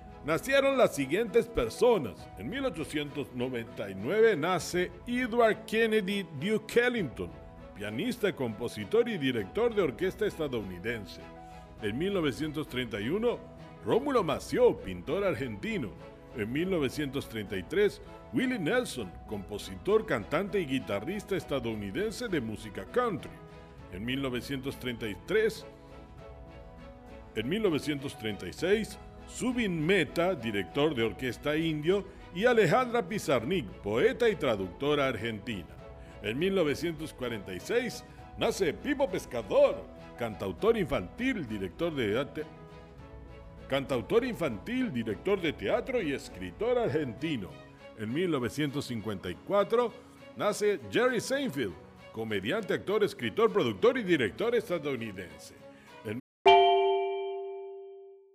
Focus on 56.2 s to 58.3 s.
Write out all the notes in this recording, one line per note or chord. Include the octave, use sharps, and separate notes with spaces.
G4 F5 A5 D7 F7 G7